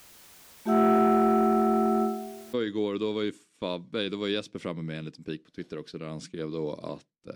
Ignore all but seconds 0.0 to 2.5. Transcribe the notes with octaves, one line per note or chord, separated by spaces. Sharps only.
A3 F4 G4 E5 F#5 E6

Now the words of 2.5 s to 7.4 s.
var ju igår och då var ju Fab, nej, då var Jesper framme med en liten pik på Twitter också där han skrev då att,